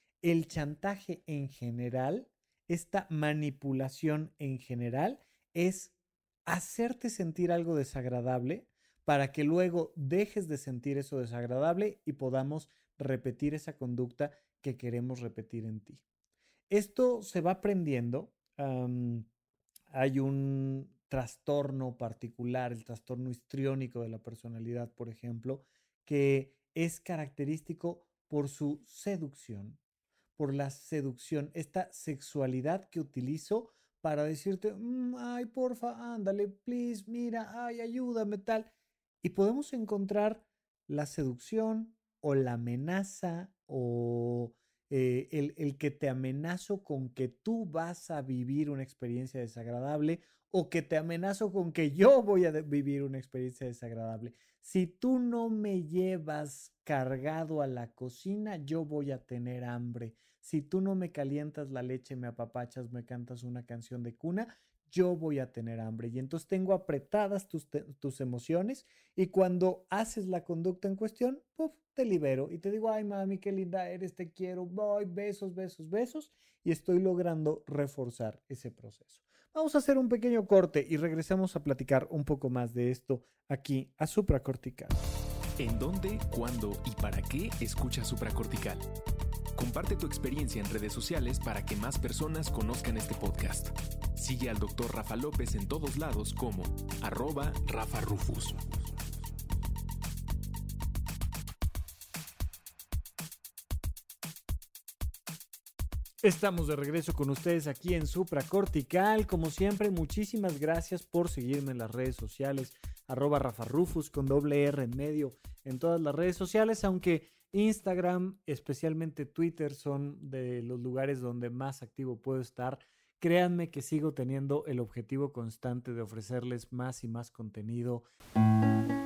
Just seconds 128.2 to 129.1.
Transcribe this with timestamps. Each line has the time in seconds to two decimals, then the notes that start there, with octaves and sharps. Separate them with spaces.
128.35 A2
128.62 C#4
128.89 C#4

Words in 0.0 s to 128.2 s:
el chantaje en general, esta manipulación en general, es hacerte sentir algo desagradable para que luego dejes de sentir eso desagradable y podamos repetir esa conducta que queremos repetir en ti. Esto se va aprendiendo. hay un trastorno particular, el trastorno histriónico de la personalidad, por ejemplo, que es característico por su seducción, por la seducción, esta sexualidad que utilizo para decirte, mm, ay, porfa, ándale, please, mira, ay, ayúdame, tal. Y podemos encontrar la seducción o la amenaza o eh, el, el, que te amenazo con que tú vas a vivir una experiencia desagradable o que te amenazo con que yo voy a vivir una experiencia desagradable. Si tú no me llevas cargado a la cocina, yo voy a tener hambre. Si tú no me calientas la leche, me apapachas, me cantas una canción de cuna, yo voy a tener hambre. Y entonces tengo apretadas tus, tus emociones y cuando haces la conducta en cuestión, puff, te libero y te digo, ay mami, qué linda eres, te quiero, voy, besos, besos, besos. Y estoy logrando reforzar ese proceso. Vamos a hacer un pequeño corte y regresamos a platicar un poco más de esto aquí a supracortical. ¿En dónde, cuándo y para qué escucha supracortical? Comparte tu experiencia en redes sociales para que más personas conozcan este podcast. Sigue al Dr. Rafa López en todos lados como arroba Rafa Rufus. Estamos de regreso con ustedes aquí en Supra Cortical. Como siempre, muchísimas gracias por seguirme en las redes sociales, arroba Rafa Rufus con doble R en medio en todas las redes sociales, aunque Instagram, especialmente Twitter, son de los lugares donde más activo puedo estar. Créanme que sigo teniendo el objetivo constante de ofrecerles más y más contenido,